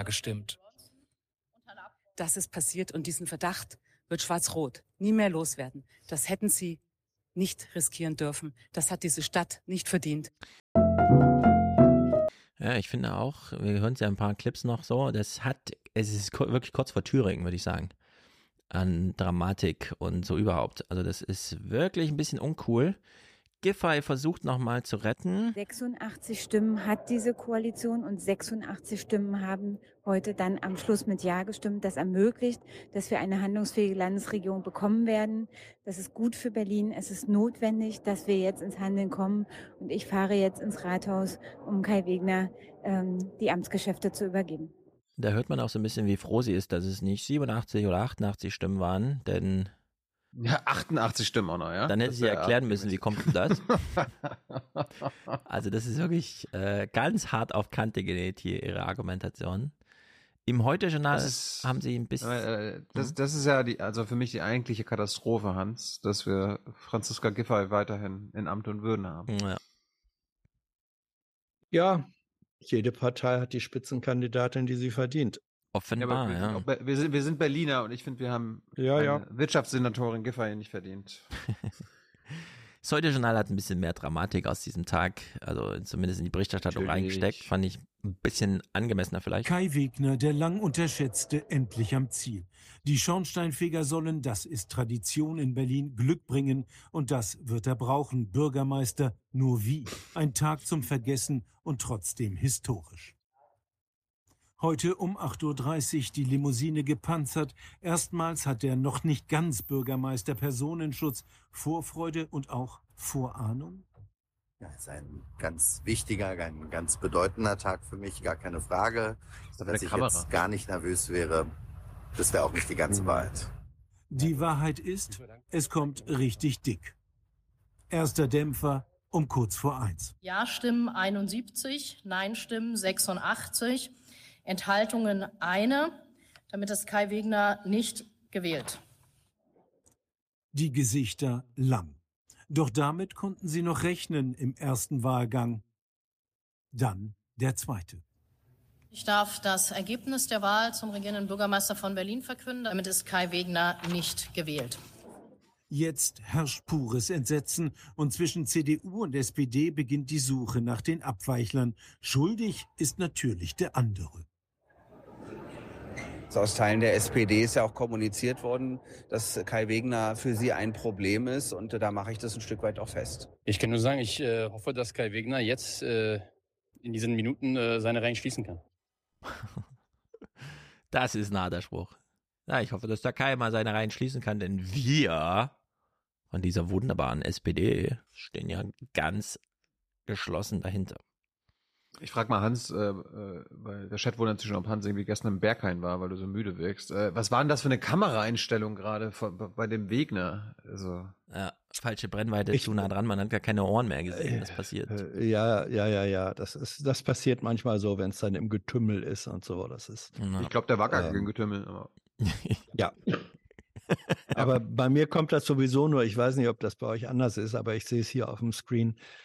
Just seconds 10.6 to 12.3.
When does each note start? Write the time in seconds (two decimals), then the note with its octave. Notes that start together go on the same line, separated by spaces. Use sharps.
10.75 F1 E5
10.98 F5
11.09 E2 C#3 F#3 B3
11.21 F5
11.43 F1 F5
11.78 E2 C#3 F#3 B3 E5
12.13 D#5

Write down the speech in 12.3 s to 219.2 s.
Ja, ich finde auch, wir hören ja ein paar Clips noch so, das hat, es ist wirklich kurz vor Thüringen, würde ich sagen. An Dramatik und so überhaupt. Also das ist wirklich ein bisschen uncool. Giffey versucht nochmal zu retten. 86 Stimmen hat diese Koalition und 86 Stimmen haben heute dann am Schluss mit Ja gestimmt. Das ermöglicht, dass wir eine handlungsfähige Landesregierung bekommen werden. Das ist gut für Berlin. Es ist notwendig, dass wir jetzt ins Handeln kommen. Und ich fahre jetzt ins Rathaus, um Kai Wegner ähm, die Amtsgeschäfte zu übergeben. Da hört man auch so ein bisschen, wie froh sie ist, dass es nicht 87 oder 88 Stimmen waren, denn ja, 88 Stimmen auch noch, ja. Dann hätte sie erklären müssen, wie kommt denn das? also das ist wirklich äh, ganz hart auf Kante genäht hier ihre Argumentation. Im Heute-Journal haben sie ein bisschen. Äh, das, hm? das ist ja die, also für mich die eigentliche Katastrophe, Hans, dass wir Franziska Giffey weiterhin in Amt und Würden haben. Ja. ja, jede Partei hat die Spitzenkandidatin, die sie verdient. Offenbar, ja. ja. Wir, sind, wir sind Berliner und ich finde, wir haben ja, eine ja. Wirtschaftssenatorin Giffey nicht verdient. das Heute-Journal hat ein bisschen mehr Dramatik aus diesem Tag, also zumindest in die Berichterstattung Natürlich. reingesteckt, fand ich ein bisschen angemessener vielleicht. Kai Wegner, der lang unterschätzte, endlich am Ziel. Die Schornsteinfeger sollen, das ist Tradition in Berlin, Glück bringen und das wird er brauchen, Bürgermeister, nur wie? Ein Tag zum Vergessen und trotzdem historisch. Heute um 8.30 Uhr die Limousine gepanzert. Erstmals hat der noch nicht ganz Bürgermeister Personenschutz Vorfreude und auch Vorahnung. Ja, es ist ein ganz wichtiger, ein ganz bedeutender Tag für mich, gar keine Frage. Dass ich Kamera. jetzt gar nicht nervös wäre, das wäre auch nicht die ganze Wahrheit. Die Wahrheit ist, es kommt richtig dick. Erster Dämpfer um kurz vor eins. Ja-Stimmen 71, Nein-Stimmen 86. Enthaltungen eine. Damit ist Kai Wegner nicht gewählt. Die Gesichter lang. Doch damit konnten sie noch rechnen im ersten Wahlgang. Dann der zweite. Ich darf das Ergebnis der Wahl zum regierenden Bürgermeister von Berlin verkünden. Damit ist Kai Wegner nicht gewählt. Jetzt herrscht pures Entsetzen und zwischen CDU und SPD beginnt die Suche nach den Abweichlern. Schuldig ist natürlich der andere. Aus Teilen der SPD ist ja auch kommuniziert worden, dass Kai Wegner für sie ein Problem ist und da mache ich das ein Stück weit auch fest. Ich kann nur sagen, ich äh, hoffe, dass Kai Wegner jetzt äh, in diesen Minuten äh, seine Reihen schließen kann. Das ist ein harter Spruch. Ja, ich hoffe, dass da Kai mal seine Reihen schließen kann, denn wir von dieser wunderbaren SPD stehen ja ganz geschlossen dahinter. Ich frage mal Hans, äh, äh, weil der Chat wundert sich schon, ob Hans irgendwie gestern im Berghain war, weil du so müde wirkst. Äh, was war denn das für eine Kameraeinstellung gerade bei dem Wegner? Also ja, falsche Brennweite ich, zu nah dran, man hat gar keine Ohren mehr gesehen, was passiert. Äh, ja, ja, ja, ja, das ist, das passiert manchmal so, wenn es dann im Getümmel ist und so. Das ist. Ich glaube, der war gar ähm, kein Getümmel. Aber. ja. aber bei mir kommt das sowieso nur. Ich weiß nicht, ob das bei euch anders ist, aber ich sehe es hier auf dem Screen